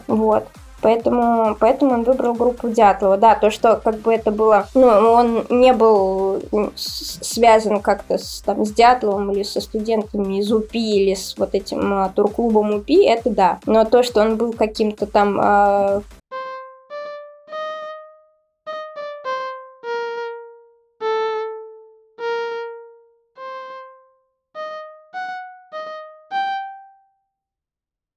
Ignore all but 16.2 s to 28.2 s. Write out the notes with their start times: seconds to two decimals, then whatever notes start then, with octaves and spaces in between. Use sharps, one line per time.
16.32 C5
16.91 D5
17.50 D#5
18.67 D#5
18.96 D5
19.25 C5
19.85 A#4
21.03 A4
22.20 A#4
23.38 C5
24.56 D#5
25.14 F#5
25.73 D#5
26.32 G5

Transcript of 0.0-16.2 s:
Вот. Поэтому, поэтому он выбрал группу Дятлова. Да, то, что как бы это было... Ну, он не был связан как-то с, там, с Дятловым или со студентами из УПИ или с вот этим а, турклубом УПИ, это да. Но то, что он был каким-то там а,